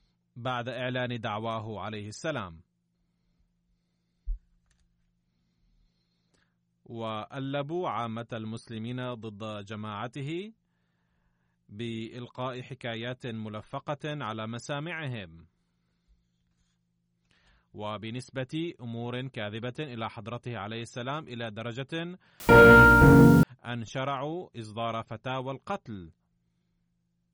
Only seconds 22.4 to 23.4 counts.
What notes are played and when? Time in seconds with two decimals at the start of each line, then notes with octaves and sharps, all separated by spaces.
22.49 B1 A#2 A#3 D4 A#4
23.01 F#2 C#3 E3 A#3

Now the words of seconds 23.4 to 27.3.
أن شرعوا إصدار فتاوى القتل.